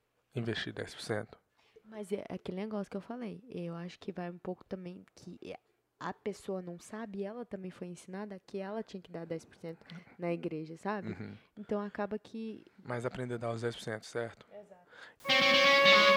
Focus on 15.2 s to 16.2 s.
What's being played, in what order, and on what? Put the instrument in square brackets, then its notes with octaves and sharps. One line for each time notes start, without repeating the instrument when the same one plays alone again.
[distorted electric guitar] C4 [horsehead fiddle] C#5
[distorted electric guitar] C4
C4
C#4
G3
G#3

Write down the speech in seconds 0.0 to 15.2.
a investir 10%. Mas é aquele negócio que eu falei. Eu acho que vai um pouco também que a pessoa não sabe ela também foi ensinada que ela tinha que dar 10% na igreja, sabe? Uhum. Então acaba que. Mas aprender a dar os 10%, certo? Exato.